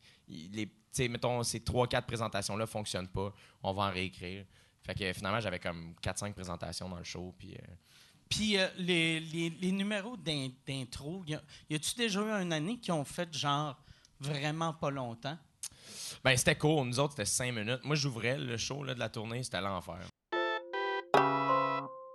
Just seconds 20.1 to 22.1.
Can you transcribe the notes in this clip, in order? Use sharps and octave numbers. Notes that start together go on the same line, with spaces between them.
F4 A4 C5 E5 A5
G4 B4
C#3 G4 G#4 B4 E5
C5 C6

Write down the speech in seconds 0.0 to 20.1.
les, mettons, ces 3-4 présentations-là fonctionnent pas, on va en réécrire. Fait que finalement, j'avais comme 4-5 présentations dans le show, puis. euh, Puis euh, les, les- les numéros d'in- d'intro, y a-tu déjà eu une année qui ont fait genre vraiment pas longtemps? Ben, c'était court. Nous autres, c'était 5 minutes. Moi, j'ouvrais le show là, de la tournée, c'était l'enfer.